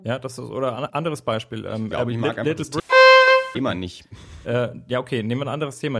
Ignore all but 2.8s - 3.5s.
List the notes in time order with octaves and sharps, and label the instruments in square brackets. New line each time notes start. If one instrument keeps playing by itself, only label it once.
[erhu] C5